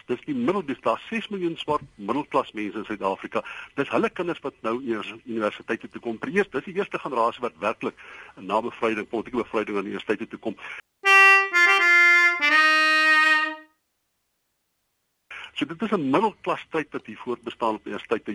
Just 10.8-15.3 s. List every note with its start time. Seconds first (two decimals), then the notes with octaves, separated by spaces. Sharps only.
11.05 G4
11.53 F4
11.67 G4
11.79 F4
12.41 D4
12.50 D#4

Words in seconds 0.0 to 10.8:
Dis die middel dis daar 6 miljoen swart middelklas mense in Suid-Afrika. Dis hulle kinders wat nou eers universiteite toe kom. Eers dis die eerste generasie wat werklik na bevryding, politieke bevryding aan die universiteite toe kom.